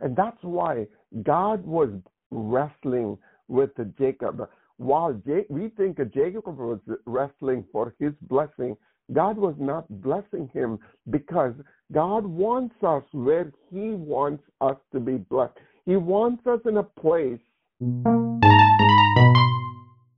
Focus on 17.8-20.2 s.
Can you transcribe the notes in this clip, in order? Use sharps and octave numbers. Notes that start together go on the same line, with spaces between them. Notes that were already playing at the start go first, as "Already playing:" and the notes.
Already playing: B2
A#3
G#2 A5
A#5
A5
G#2 A#5
B5
A#5
B2 B5
C6